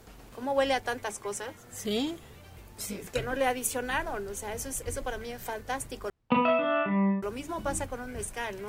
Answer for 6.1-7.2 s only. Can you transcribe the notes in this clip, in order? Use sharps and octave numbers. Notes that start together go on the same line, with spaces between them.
B3
E5
D4
G3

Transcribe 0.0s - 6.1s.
¿Cómo huele a tantas cosas? Sí. Sí, que no le adicionaron, o sea, eso es, eso para mí es fantástico.